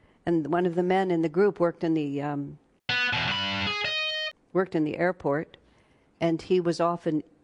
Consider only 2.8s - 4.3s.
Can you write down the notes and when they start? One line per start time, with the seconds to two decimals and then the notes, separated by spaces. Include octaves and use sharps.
2.90 B3
3.13 E2 B2
3.27 G2 B5
3.67 G#4
3.85 D#5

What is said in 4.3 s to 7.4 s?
worked in the airport, and he was often